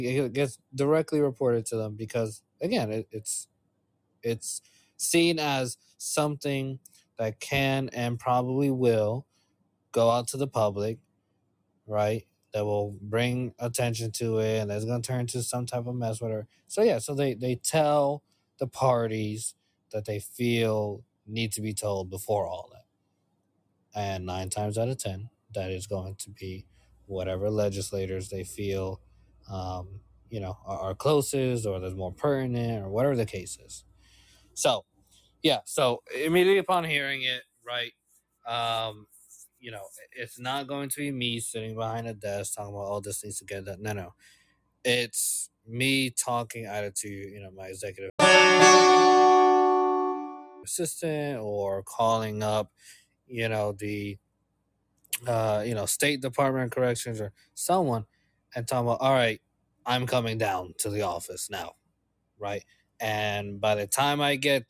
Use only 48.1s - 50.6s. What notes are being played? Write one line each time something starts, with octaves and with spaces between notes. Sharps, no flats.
F#3 D4
D4 F#4